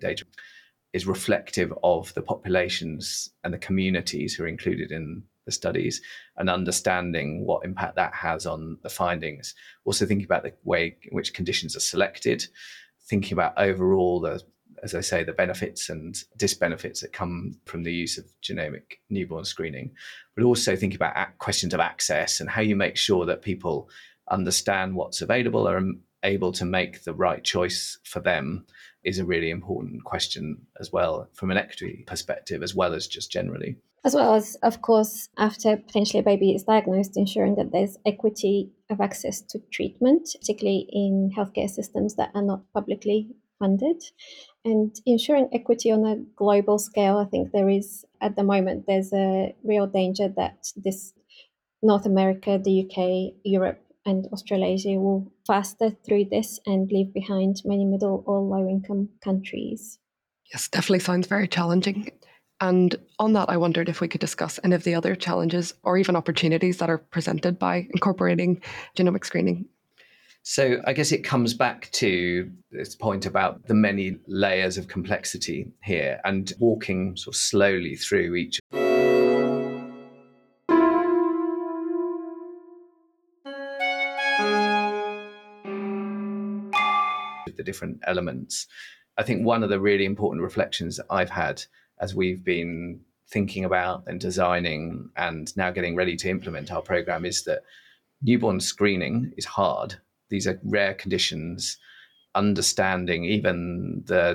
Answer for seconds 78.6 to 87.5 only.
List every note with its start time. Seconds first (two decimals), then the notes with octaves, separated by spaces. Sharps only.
78.73 C#3 A#3 B3 F#4 E5
80.69 E4 F4
83.46 C#4
83.80 F#5
84.17 G#5
84.39 G#3
85.65 G#3 G4
86.73 F#5 G#5 A5 D6 C7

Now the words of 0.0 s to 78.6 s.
data is reflective of the populations and the communities who are included in the studies and understanding what impact that has on the findings. Also, thinking about the way in which conditions are selected, thinking about overall the as I say, the benefits and disbenefits that come from the use of genomic newborn screening, but also think about questions of access and how you make sure that people understand what's available are able to make the right choice for them is a really important question as well from an equity perspective, as well as just generally. As well as, of course, after potentially a baby is diagnosed, ensuring that there's equity of access to treatment, particularly in healthcare systems that are not publicly funded. And ensuring equity on a global scale, I think there is, at the moment, there's a real danger that this North America, the UK, Europe, and Australasia will faster through this and leave behind many middle or low income countries. Yes, definitely sounds very challenging. And on that, I wondered if we could discuss any of the other challenges or even opportunities that are presented by incorporating genomic screening so I guess it comes back to this point about the many layers of complexity here and walking sort of slowly through each